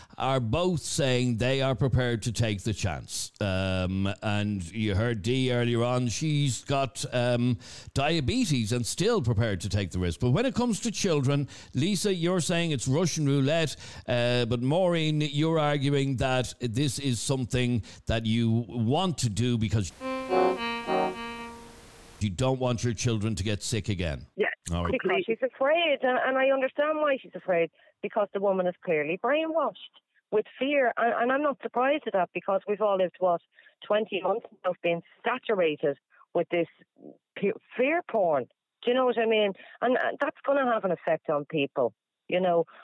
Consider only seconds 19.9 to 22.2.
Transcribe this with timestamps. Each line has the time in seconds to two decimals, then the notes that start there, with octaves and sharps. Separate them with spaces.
20.01 C4
20.30 A#1 A#2 F#3 C4
20.59 A#3
20.87 F#2 D#3 F#3 A#3
21.15 A#3